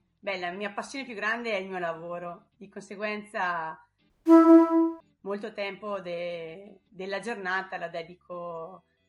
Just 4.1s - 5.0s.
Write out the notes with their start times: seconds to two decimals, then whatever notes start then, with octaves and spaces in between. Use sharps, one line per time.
4.27 E4
4.48 E4